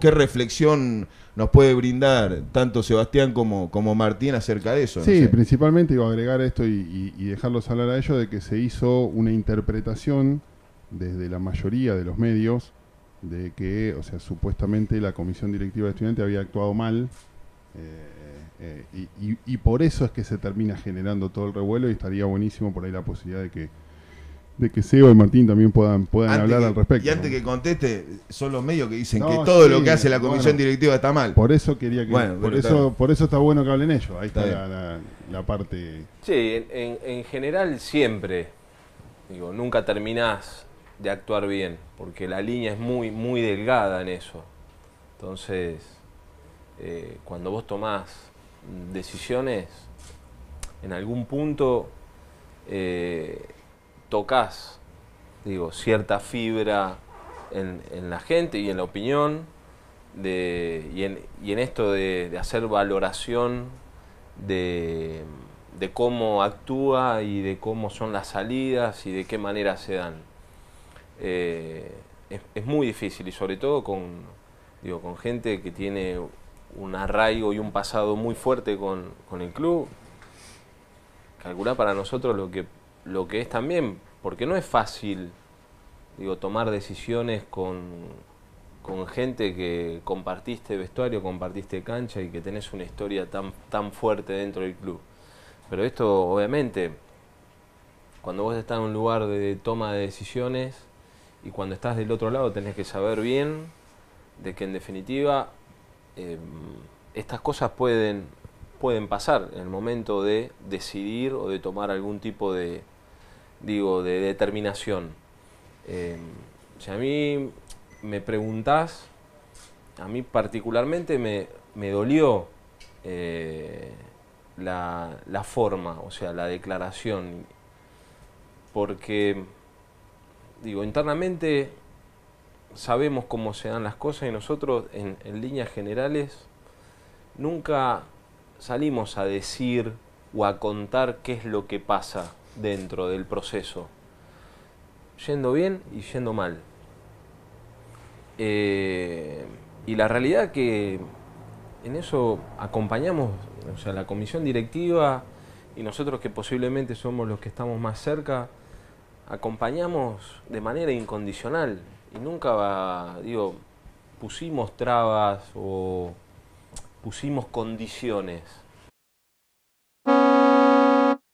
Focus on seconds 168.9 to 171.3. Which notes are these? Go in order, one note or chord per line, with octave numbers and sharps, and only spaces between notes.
B3 C#4